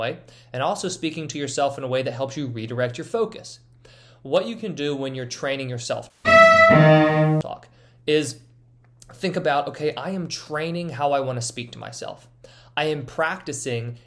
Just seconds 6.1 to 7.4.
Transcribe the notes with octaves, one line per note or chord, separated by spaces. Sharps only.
E5
D#3